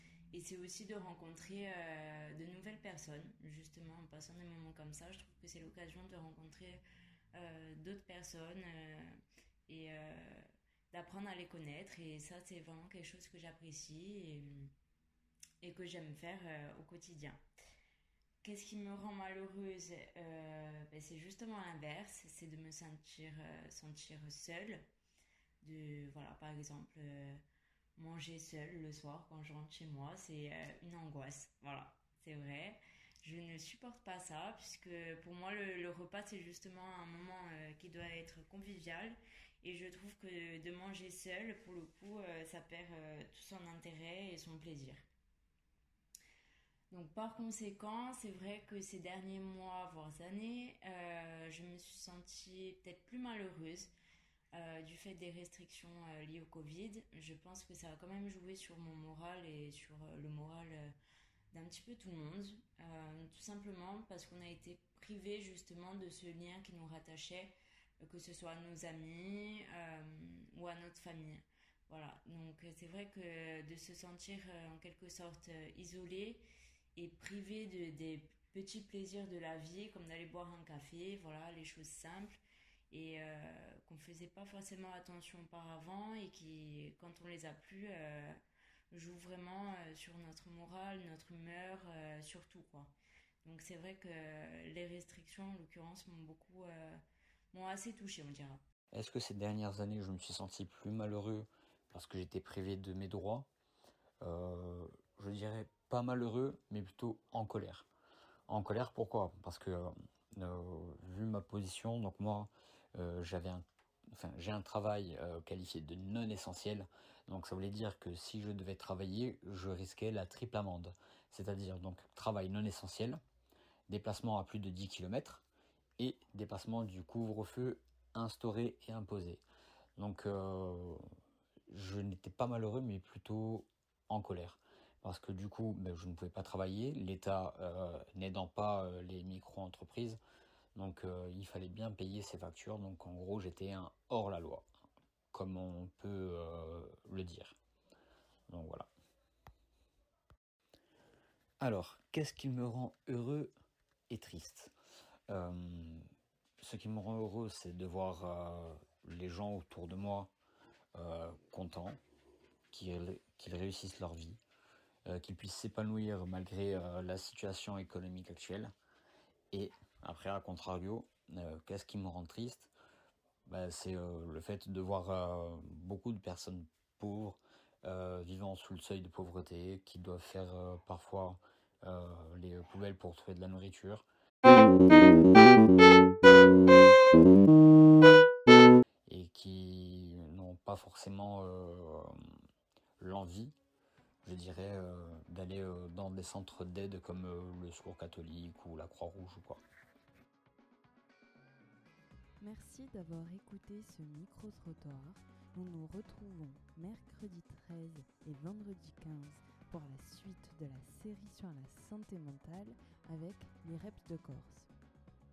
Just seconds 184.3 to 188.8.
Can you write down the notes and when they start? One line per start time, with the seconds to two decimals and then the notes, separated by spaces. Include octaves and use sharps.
184.45 B2 C4
184.57 A2
184.68 F#2
184.79 F#2
184.90 E2 D#4
185.01 F#2
185.12 E2
185.24 F#2
185.35 A2 G4
185.46 B2
185.56 A2
185.68 F#2
185.79 A4
186.24 F#2 B4
186.68 C5
187.13 E2
187.25 F#2
187.36 G2
187.47 D#3
188.03 B4
188.47 B2 A4